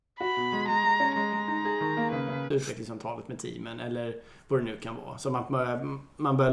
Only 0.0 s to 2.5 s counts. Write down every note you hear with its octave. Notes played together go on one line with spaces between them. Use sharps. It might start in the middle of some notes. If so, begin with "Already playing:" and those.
F#4 B5
B2
G#3
G#3 A#5
G#3
C#4
G#3 A#5
G#3
D#4
G#4
D#3
A#3
C#3 B4
C#3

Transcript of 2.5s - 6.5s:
utvecklingssamtalet med teamen eller vad det nu kan vara. Så man man börjar